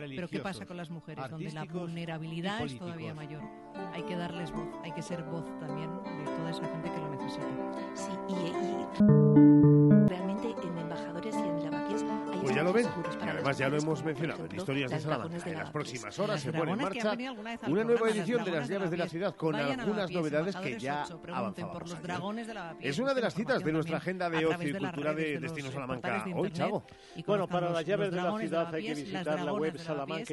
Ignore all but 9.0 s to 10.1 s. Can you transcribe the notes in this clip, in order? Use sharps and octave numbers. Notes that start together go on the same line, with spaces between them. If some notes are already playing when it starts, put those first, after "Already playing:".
Already playing: G#3
D3
D4
D3
G#3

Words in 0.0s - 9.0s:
Pero ¿qué pasa con las mujeres? Donde la vulnerabilidad es todavía mayor. Hay que darles voz, hay que ser voz también de toda esa gente que lo necesita. Sí, y,